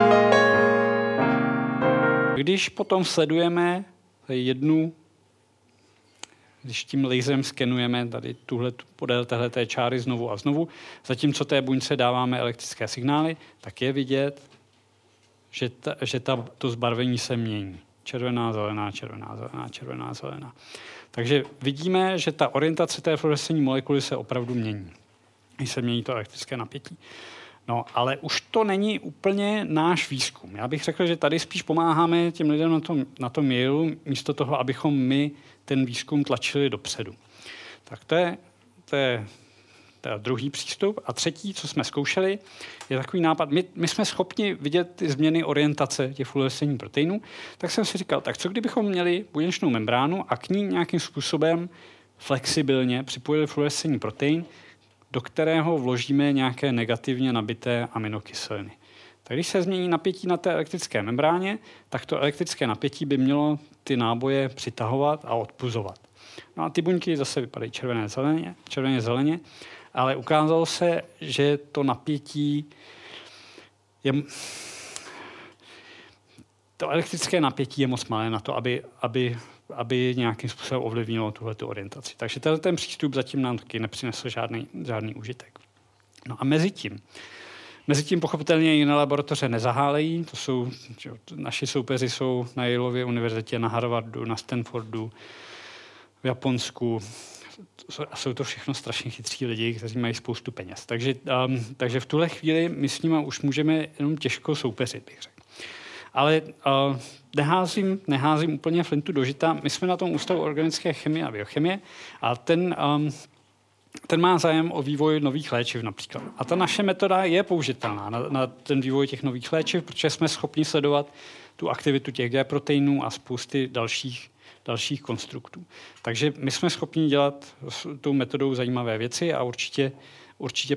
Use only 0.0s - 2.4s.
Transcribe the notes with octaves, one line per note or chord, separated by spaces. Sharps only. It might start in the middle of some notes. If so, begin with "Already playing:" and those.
Already playing: A#2 G#3 F5
D#5
C#5
A#2 G#3
C3 D#3 A#3
C3 D#3 A#3 C5
A#4